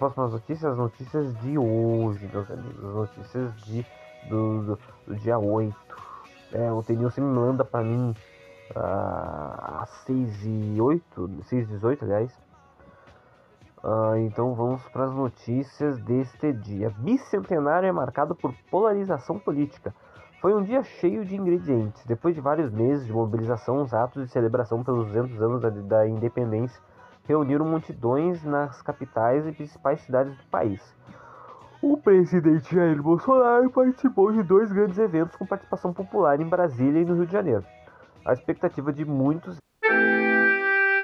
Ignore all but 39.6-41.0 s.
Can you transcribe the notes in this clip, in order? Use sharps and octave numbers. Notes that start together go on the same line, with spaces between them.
A4
E3 A3 C4 G4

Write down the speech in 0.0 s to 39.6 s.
próximas notícias, as notícias de hoje, meus amigos, as notícias de, do, do, do dia 8. É, o Tenilson me manda para mim uh, às 6 e 8, 6 e 18, aliás. Uh, então vamos para as notícias deste dia. Bicentenário é marcado por polarização política. Foi um dia cheio de ingredientes. Depois de vários meses de mobilização, os atos de celebração pelos 200 anos da, da independência reuniram multidões nas capitais e principais cidades do país. O presidente Jair Bolsonaro participou de dois grandes eventos com participação popular em Brasília e no Rio de Janeiro. A expectativa de muitos